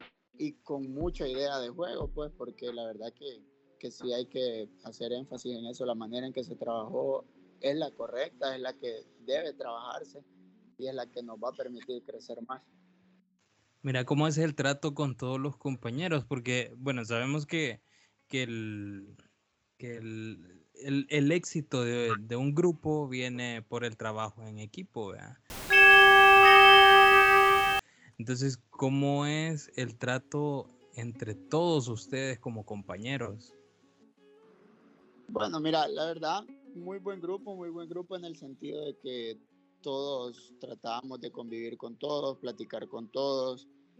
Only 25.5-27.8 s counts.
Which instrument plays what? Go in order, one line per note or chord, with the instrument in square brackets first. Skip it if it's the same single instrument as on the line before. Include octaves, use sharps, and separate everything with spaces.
[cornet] G4 [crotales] G#6 C#7 E7 G7
[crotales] D#6 A#6 C#7 E7 G7